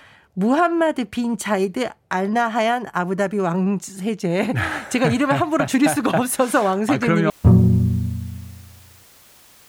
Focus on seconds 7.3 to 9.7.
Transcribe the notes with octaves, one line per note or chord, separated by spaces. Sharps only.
F2 A#2 F#3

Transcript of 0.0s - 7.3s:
무함마드 빈 자이드 알나하얀 아부다비 왕세제. 제가 이름을 함부로 줄일 수가 없어서 왕세제입니다.